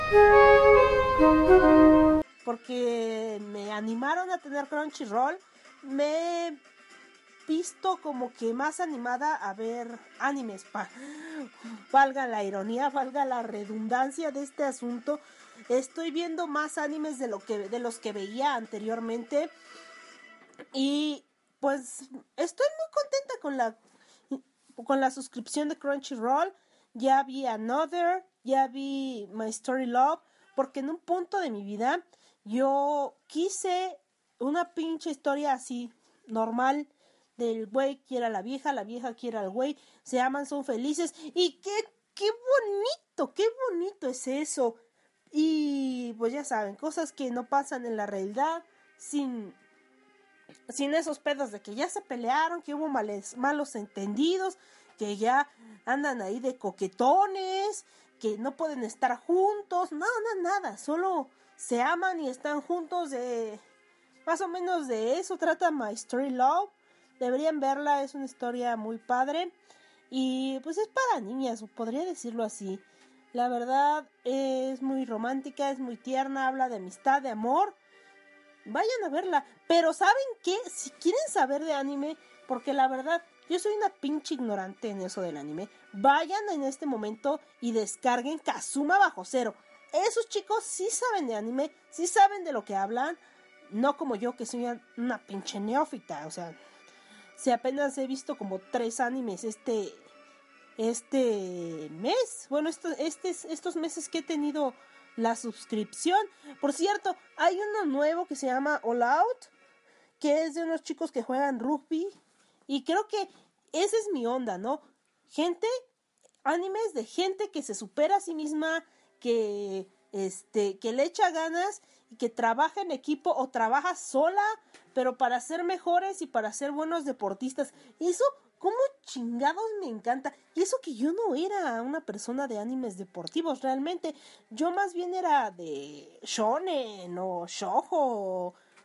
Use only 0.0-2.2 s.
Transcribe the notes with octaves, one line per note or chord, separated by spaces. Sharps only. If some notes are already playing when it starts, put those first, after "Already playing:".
Already playing: D#5
G#4
C#5
C5
D#4 C5
F#4
D#4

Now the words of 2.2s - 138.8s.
porque me animaron a tener Crunchyroll, me he visto como que más animada a ver animes. Pa valga la ironía, valga la redundancia de este asunto. Estoy viendo más animes de, lo que, de los que veía anteriormente. Y pues estoy muy contenta con la, con la suscripción de Crunchyroll. Ya vi Another, ya vi My Story Love, porque en un punto de mi vida yo quise una pinche historia así, normal, del güey quiere a la vieja, la vieja quiere al güey, se aman, son felices. ¿Y qué qué bonito, qué bonito es eso. Y pues ya saben, cosas que no pasan en la realidad sin sin esos pedos de que ya se pelearon, que hubo malos entendidos, que ya andan ahí de coquetones, que no pueden estar juntos, no, no, nada, solo se aman y están juntos de más o menos de eso trata My Story Love. Deberían verla, es una historia muy padre y pues es para niñas, podría decirlo así. La verdad es muy romántica, es muy tierna, habla de amistad, de amor vayan a verla. Pero ¿saben qué? Si quieren saber de anime, porque la verdad, yo soy una pinche ignorante en eso del anime, vayan en este momento y descarguen Kazuma bajo cero. Esos chicos sí saben de anime, sí saben de lo que hablan, no como yo que soy una pinche neófita, o sea, si apenas he visto como tres animes este este mes, bueno, estos, estos meses que he tenido la suscripción. Por cierto, hay uno nuevo que se llama All Out, que es de unos chicos que juegan rugby. Y creo que esa es mi onda, ¿no? Gente, animes de gente que se supera a sí misma, que este, que le echa ganas y que trabaja en equipo o trabaja sola, pero para ser mejores y para ser buenos deportistas. Eso ¿Cómo chingados me encanta? Y eso que yo no era una persona de animes deportivos realmente. Yo más bien era de shonen o shoujo.